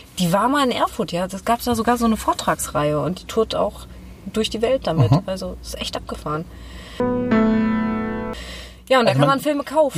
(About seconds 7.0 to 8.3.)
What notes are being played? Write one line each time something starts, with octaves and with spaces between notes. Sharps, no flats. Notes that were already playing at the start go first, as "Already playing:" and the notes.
Already playing: A2 F#3 B3
A3